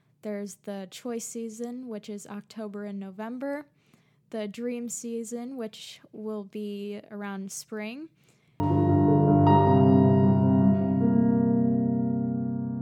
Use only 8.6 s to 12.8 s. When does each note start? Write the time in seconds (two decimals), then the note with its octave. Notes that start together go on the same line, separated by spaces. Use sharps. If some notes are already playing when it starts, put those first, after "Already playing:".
Already playing: G2 D3 A#5
8.70 F3
8.89 G2
9.08 D3
9.27 G2
9.47 G3 A#5
9.66 C3
9.85 C4
10.04 C3
10.23 G3
10.43 C3
10.62 G3
10.81 C3
11.00 A#3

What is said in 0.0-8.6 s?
There's the choice season, which is October and November. The dream season, which will be around spring.